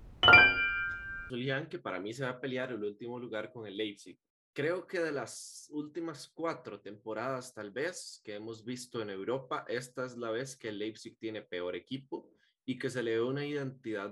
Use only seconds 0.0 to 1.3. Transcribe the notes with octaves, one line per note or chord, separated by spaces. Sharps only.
F6 G6 D7 F#7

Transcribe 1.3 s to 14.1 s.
Julián, que para mí se va a pelear el último lugar con el Leipzig creo que de las últimas cuatro temporadas tal vez que hemos visto en Europa, esta es la vez que Leipzig tiene peor equipo y que se le ve una identidad